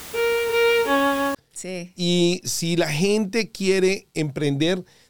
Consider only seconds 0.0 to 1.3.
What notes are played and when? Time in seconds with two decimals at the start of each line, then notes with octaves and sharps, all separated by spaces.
0.14 A#4
0.51 A#4
0.88 C#4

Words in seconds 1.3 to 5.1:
Sí. Y si la gente quiere emprender,